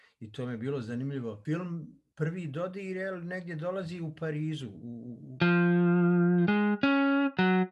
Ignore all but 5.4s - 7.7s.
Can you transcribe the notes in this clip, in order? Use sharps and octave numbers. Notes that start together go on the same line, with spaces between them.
F3
G#3
C#4
F#3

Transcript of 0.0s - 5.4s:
i to mi je bilo zanimljivo. Film Prvi dodir je negdje dolazi u Parizu, u,